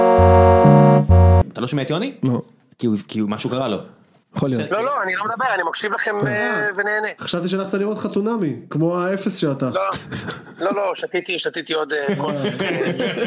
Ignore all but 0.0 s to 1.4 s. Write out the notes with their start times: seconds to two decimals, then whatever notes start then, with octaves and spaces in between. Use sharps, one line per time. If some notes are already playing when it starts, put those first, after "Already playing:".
Already playing: F#3 A#3
0.18 F2
0.64 D3 G#3 D4
1.09 F2 F#3 A#3